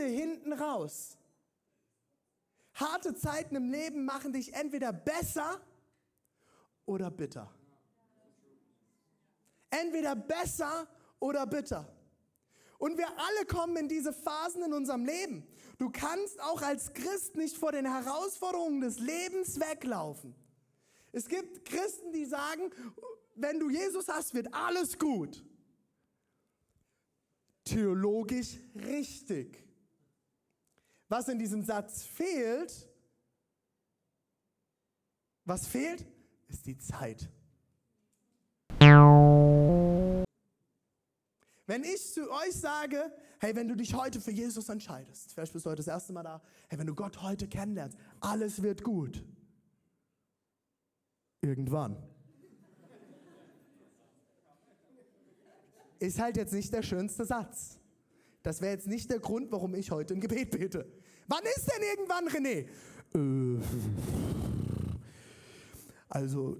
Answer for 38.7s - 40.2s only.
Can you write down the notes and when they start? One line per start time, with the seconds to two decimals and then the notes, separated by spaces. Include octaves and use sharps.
38.81 D3
39.69 F3
39.98 F#3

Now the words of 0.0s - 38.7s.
hinten raus? Harte Zeiten im Leben machen dich entweder besser oder bitter. Entweder besser oder bitter. Und wir alle kommen in diese Phasen in unserem Leben. Du kannst auch als Christ nicht vor den Herausforderungen des Lebens weglaufen. Es gibt Christen, die sagen, wenn du Jesus hast, wird alles gut. Theologisch richtig. Was in diesem Satz fehlt, was fehlt, ist die Zeit.